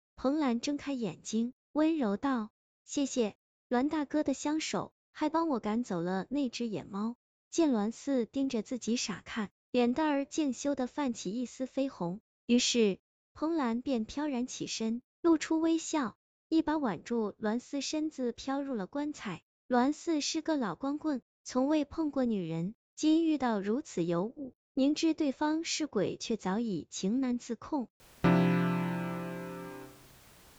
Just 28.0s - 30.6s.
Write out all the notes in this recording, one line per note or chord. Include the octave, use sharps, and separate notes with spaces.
C3 F3 D4 E4